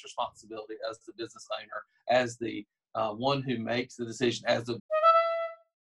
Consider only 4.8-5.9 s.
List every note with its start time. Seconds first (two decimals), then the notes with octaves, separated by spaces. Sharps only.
4.91 D#5
5.02 E5
5.13 E5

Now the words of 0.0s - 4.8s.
responsibility as the business owner, as the uh, one who makes the decision, as the